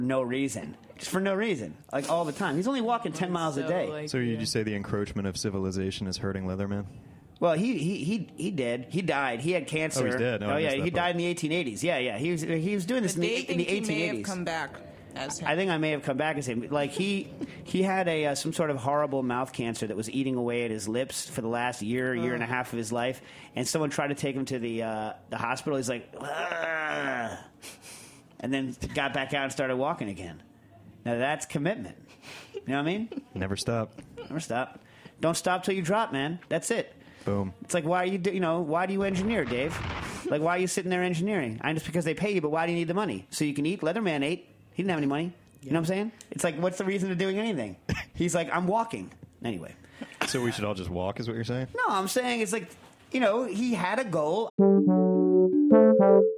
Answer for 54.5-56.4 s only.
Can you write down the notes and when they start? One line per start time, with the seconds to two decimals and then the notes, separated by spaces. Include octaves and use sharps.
54.58 G3 A4
54.77 D4
54.87 F#3
54.97 A4
55.15 D4
55.33 F#4
55.53 D4
55.71 A3 C5
55.90 A4
55.99 G3
56.08 A4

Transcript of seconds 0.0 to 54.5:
no reason just for no reason like all the time. He's only walking 10 miles a day. like, so you yeah. just say the encroachment of civilization is hurting Leatherman? Well, he he he he did. He died. He had oh, cancer. Oh, he's dead. Oh, yeah, he part. died in the 1880s. Yeah, yeah. He was he was doing this But in the, in the think he may have come back as him. I think I may have come back as him. Like he he had a uh, some sort of horrible mouth cancer that was eating away at his lips for the last year, year and a half of his life. And someone tried to take him to the uh, the hospital. He's like, "Ugh," and then got back out and started walking again. Now that's commitment. You know what I mean? Never stop. Never stop. Don't stop till you drop, man. That's it. Boom. It's like why are you do, you know why do you engineer, Dave? Like why are you sitting there engineering? I know it's because they pay you, but why do you need the money? So you can eat. Leatherman ate. He didn't have any money. You know what I'm saying? It's like what's the reason of doing anything? He's like I'm walking anyway. So we should all just walk, is what you're saying? No, I'm saying it's like you know he had a goal.